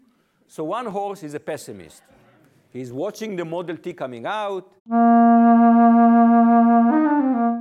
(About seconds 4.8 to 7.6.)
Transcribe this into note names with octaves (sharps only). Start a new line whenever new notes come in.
A#3
D#4
D4
C4
A#3